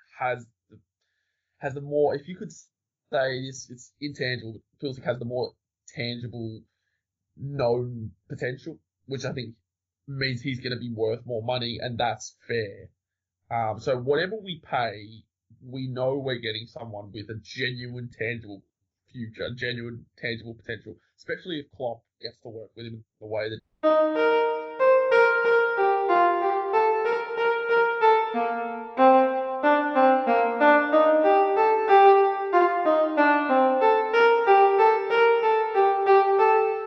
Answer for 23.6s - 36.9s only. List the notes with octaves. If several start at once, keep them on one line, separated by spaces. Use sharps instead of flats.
D#4
A#4
C5
A#4
A#4
G4
F4
G4
A4
A#4
A#4
A#4
A4
A#3
C4
D4
C4
A#3
D4
D#4
G4
A4
G4
F4
D#4
D4
C4
A4
A#4
G4
A4
A#4
A4
G4
G4
A4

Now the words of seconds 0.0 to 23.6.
has the, has the more, if you could say this, it's intangible, Pulisic has the more tangible, known potential, which I think means he's going to be worth more money, and that's fair. Um, so whatever we pay we know we're getting someone with a genuine, tangible future, genuine, tangible potential, especially if Klopp gets to work with him the way that